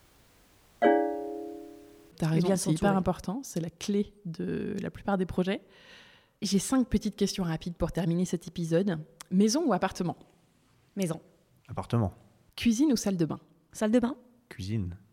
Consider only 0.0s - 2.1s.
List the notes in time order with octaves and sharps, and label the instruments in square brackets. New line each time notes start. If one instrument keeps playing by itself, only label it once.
[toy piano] D4 E4 G#4 C#5 D5 F5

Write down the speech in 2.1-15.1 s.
Tu as raison. C'est hyper important. C'est la clé de la plupart des projets. J'ai cinq petites questions rapides pour terminer cet épisode. Maison ou appartement? Maison. Appartement. Cuisine ou salle de bain? Salle de bain. Cuisine.